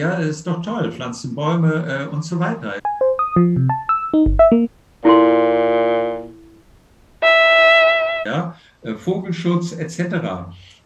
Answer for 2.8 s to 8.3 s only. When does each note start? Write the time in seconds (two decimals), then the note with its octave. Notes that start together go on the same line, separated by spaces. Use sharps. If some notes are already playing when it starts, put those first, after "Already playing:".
2.85 G#5
3.01 C5
3.19 D#6
3.36 F3
3.56 C3
3.69 A5
3.89 E6
4.14 D#4
4.26 G1
4.39 E5
4.52 A#3
5.05 A#2 E4 A4 C6
7.23 E5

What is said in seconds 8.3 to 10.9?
Ja, Vogelschutz etc.